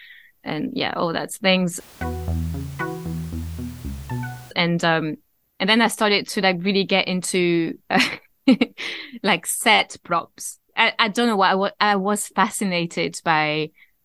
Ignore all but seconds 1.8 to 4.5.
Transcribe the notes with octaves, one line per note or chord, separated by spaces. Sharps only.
E2 F#4 B4
E2
C#3
E3 F#4 B4
E2
E2
B2
C#2
B2 A5
F#5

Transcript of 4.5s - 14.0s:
And, um, and then I started to like really get into, like set props. I, I don't know why I was fascinated by,